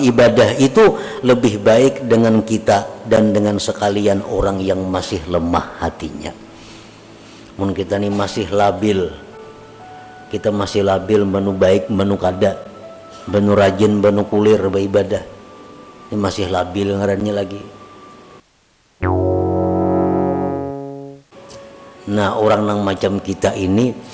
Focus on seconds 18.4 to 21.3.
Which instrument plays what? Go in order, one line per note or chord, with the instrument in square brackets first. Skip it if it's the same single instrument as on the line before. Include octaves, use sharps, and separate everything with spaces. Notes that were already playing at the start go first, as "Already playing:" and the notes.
[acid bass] F#2 [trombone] C#3 [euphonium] F#3 [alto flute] E4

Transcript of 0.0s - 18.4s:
ibadah itu lebih baik dengan kita dan dengan sekalian orang yang masih lemah hatinya. Mungkin kita ini masih labil. Kita masih labil menu baik menu kada menu rajin menu kulir beribadah. Ini masih labil ngarannya lagi.